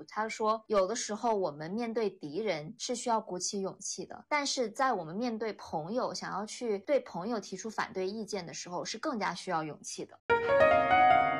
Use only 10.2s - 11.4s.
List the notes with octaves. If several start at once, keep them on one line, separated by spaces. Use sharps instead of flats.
A#4
C#5
D#5
F5
F#5
F5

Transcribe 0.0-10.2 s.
他说，有的时候我们面对敌人是需要鼓起勇气的，但是在我们面对朋友，想要去对朋友提出反对意见的时候，是更加需要勇气的。